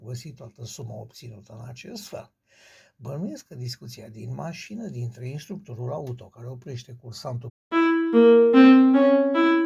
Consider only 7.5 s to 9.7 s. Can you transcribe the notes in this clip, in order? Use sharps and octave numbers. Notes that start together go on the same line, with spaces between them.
E4
A#3
C4
C#4
E4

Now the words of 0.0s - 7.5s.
găsit toată suma obținută în acest fel. Bănuiesc că discuția din mașină dintre instructorul auto care oprește cursantul